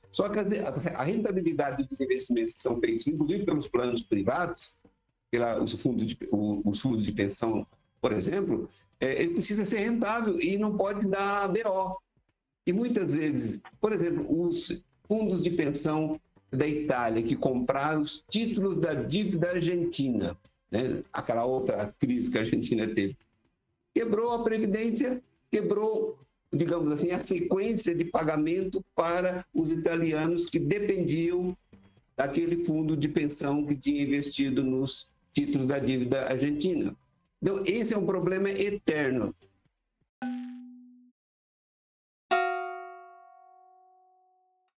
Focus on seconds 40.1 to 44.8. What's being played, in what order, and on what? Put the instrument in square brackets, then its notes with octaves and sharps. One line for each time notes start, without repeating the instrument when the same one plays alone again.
[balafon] B3
[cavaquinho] F#4 F5 D#6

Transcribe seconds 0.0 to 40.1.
Só que a rentabilidade dos investimentos que são feitos, inclusive pelos planos privados, pelos fundos de, os fundos de pensão, por exemplo, é, ele precisa ser rentável e não pode dar BO. E muitas vezes, por exemplo, os fundos de pensão da Itália que compraram os títulos da dívida argentina, né? aquela outra crise que a Argentina teve, quebrou a previdência, quebrou, digamos assim, a sequência de pagamento para os italianos que dependiam daquele fundo de pensão que tinha investido nos títulos da dívida argentina. Então, esse é um problema eterno.